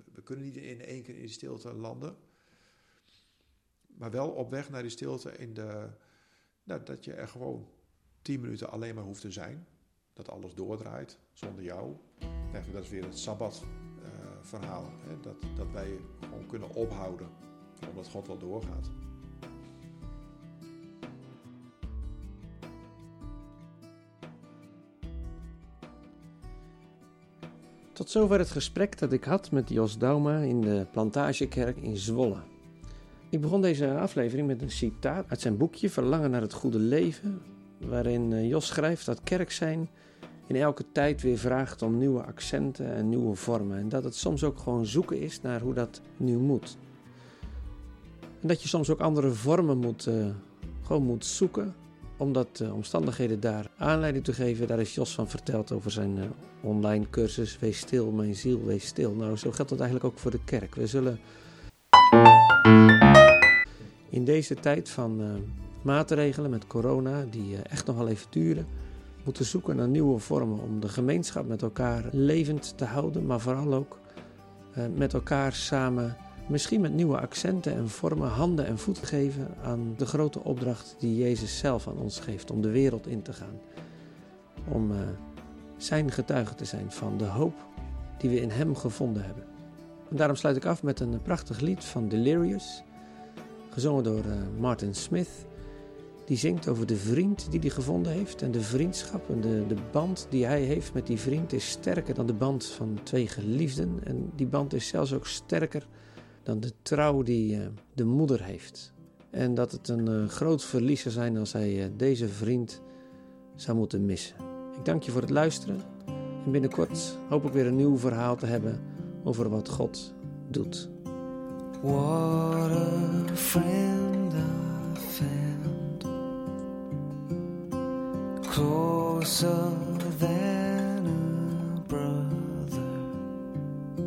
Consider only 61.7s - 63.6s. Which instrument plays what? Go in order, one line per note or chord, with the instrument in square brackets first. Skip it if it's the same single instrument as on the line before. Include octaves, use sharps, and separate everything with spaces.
[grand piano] B5
A#2
A5
F6
A2
A6
C#2
D#5
D#7
B6